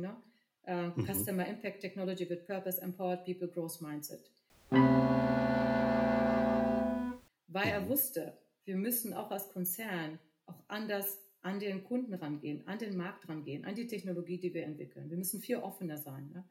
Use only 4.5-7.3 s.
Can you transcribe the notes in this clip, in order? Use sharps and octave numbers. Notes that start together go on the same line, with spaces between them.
D2 C3 B3 C#4 D4 G4 C5 B5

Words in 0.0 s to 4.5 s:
Ne? Uh, mhm. Customer Impact Technology with Purpose, Empowered People, Growth Mindset.